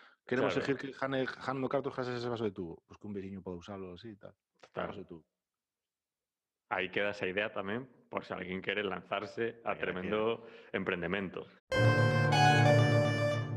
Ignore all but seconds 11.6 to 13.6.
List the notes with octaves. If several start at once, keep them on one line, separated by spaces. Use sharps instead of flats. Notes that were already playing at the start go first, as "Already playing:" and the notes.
A1 A#2 D3 C5
F#5 G#5
D5